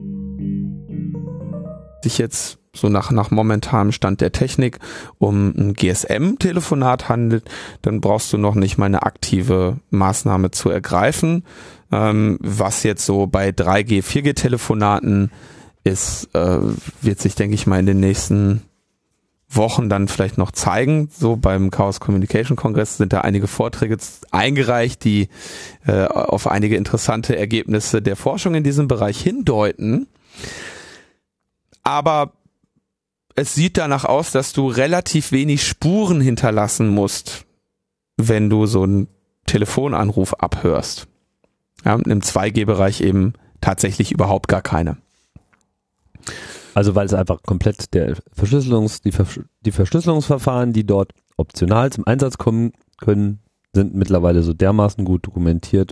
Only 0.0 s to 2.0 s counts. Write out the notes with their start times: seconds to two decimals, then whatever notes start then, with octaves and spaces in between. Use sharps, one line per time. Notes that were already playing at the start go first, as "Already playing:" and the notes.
Already playing: D2 D3 G3 A#4
0.14 D2
0.39 D3 G3
0.64 G1
0.89 G2 D3 F3 G#3
1.14 G1 A#4
1.27 B4
1.40 G2 D3 F3 G#3 C5
1.53 D5
1.65 C2 D#5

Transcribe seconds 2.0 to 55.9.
sich jetzt so nach, nach momentanem Stand der Technik um ein GSM-Telefonat handelt, dann brauchst du noch nicht mal eine aktive Maßnahme zu ergreifen. Ähm, was jetzt so bei 3G, 4G-Telefonaten ist, äh, wird sich, denke ich mal, in den nächsten Wochen dann vielleicht noch zeigen. So beim Chaos Communication Kongress sind da einige Vorträge eingereicht, die äh, auf einige interessante Ergebnisse der Forschung in diesem Bereich hindeuten. Aber es sieht danach aus, dass du relativ wenig Spuren hinterlassen musst, wenn du so einen Telefonanruf abhörst. Ja, Im 2G-Bereich eben tatsächlich überhaupt gar keine. Also weil es einfach komplett der Verschlüsselungs, die, Versch die Verschlüsselungsverfahren, die dort optional zum Einsatz kommen können, sind mittlerweile so dermaßen gut dokumentiert